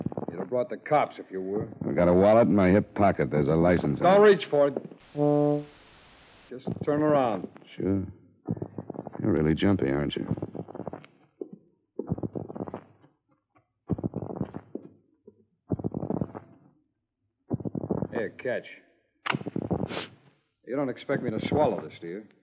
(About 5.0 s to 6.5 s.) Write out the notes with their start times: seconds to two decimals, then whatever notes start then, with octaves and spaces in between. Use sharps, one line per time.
5.17 D3